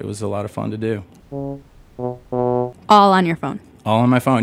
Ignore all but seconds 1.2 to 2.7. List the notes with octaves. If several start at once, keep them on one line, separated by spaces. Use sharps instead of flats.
C#3
B2
B2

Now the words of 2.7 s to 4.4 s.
all on your phone. All on my phone.